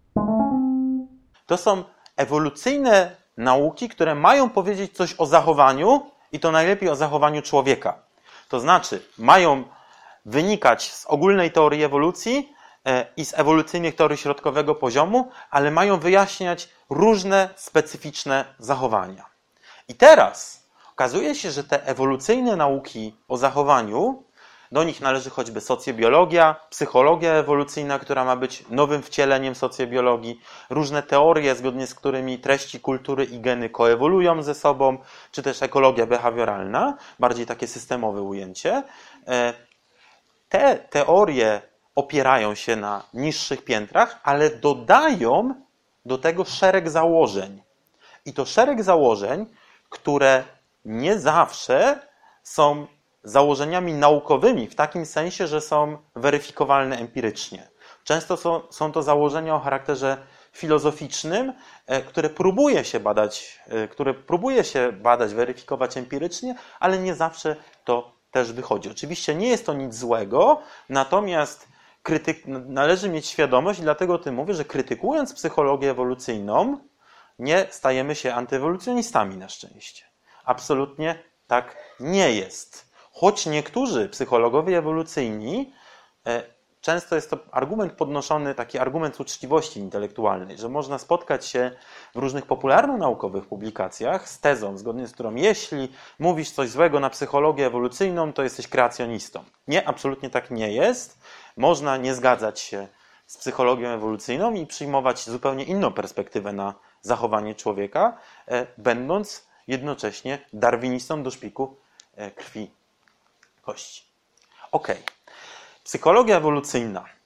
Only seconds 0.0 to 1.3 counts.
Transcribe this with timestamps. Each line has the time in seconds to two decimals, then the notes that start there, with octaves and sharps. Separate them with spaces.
0.16 G#3
0.28 A3
0.39 C#4
0.51 C4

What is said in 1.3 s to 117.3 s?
To są ewolucyjne nauki, które mają powiedzieć coś o zachowaniu i to najlepiej o zachowaniu człowieka. To znaczy, mają wynikać z ogólnej teorii ewolucji, i z ewolucyjnych teorii środkowego poziomu, ale mają wyjaśniać różne specyficzne zachowania. I teraz okazuje się, że te ewolucyjne nauki o zachowaniu, do nich należy choćby socjobiologia, psychologia ewolucyjna, która ma być nowym wcieleniem socjobiologii, różne teorie, zgodnie z którymi treści kultury i geny koewoluują ze sobą, czy też ekologia behawioralna, bardziej takie systemowe ujęcie. E, te teorie opierają się na niższych piętrach, ale dodają do tego szereg założeń. I to szereg założeń, które nie zawsze są założeniami naukowymi, w takim sensie, że są weryfikowalne empirycznie. Często są, są to założenia o charakterze filozoficznym, e, które próbuje się badać, e, które próbuje się badać, weryfikować empirycznie, ale nie zawsze to też wychodzi. Oczywiście nie jest to nic złego, natomiast krytyk, należy mieć świadomość, i dlatego o tym mówię, że krytykując psychologię ewolucyjną, nie stajemy się antyewolucjonistami na szczęście. Absolutnie tak nie jest. Choć niektórzy psychologowie ewolucyjni, e, często jest to argument podnoszony, taki argument uczciwości intelektualnej, że można spotkać się w różnych popularno-naukowych publikacjach z tezą, zgodnie z którą jeśli mówisz coś złego na psychologię ewolucyjną, to jesteś kreacjonistą. Nie, absolutnie tak nie jest. Można nie zgadzać się z psychologią ewolucyjną i przyjmować zupełnie inną perspektywę na zachowanie człowieka, e, będąc jednocześnie darwinistą do szpiku e, krwi kości. Ok. Psychologia ewolucyjna.